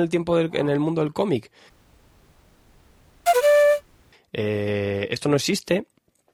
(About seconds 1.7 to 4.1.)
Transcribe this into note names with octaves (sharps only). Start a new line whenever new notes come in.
F5
B4
D5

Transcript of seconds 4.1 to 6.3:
eh, esto no existe,